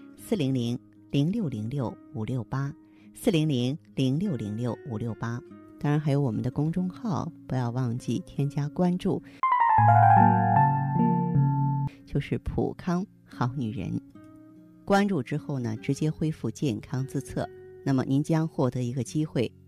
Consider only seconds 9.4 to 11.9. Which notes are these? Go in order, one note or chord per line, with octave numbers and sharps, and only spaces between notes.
C6
B5
A#5
A5
A2 G#5
F5
F#5
G5
G#5
F#3 A#3 A5
C#3 A5
F3 A#3
C#3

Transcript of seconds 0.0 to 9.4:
四零零零六零六五六八四零零零六零六五六八。当然，还有我们的公众号，不要忘记添加关注，